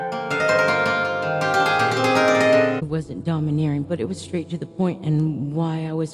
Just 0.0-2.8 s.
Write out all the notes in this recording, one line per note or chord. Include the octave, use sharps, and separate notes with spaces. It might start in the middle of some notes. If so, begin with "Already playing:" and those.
Already playing: D3 F3 G5
A#3
D3 F5
D#5
G2 C5
A#4
A#3 F4
A#3 F4
F4
D#3
F4 G4
G4
D4
G#4
A#2 G4
G4
C4
G#4
D#4 A#4
D5
A#2
D#5
D3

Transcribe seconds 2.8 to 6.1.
wasn't domineering, but it was straight to the point and why I was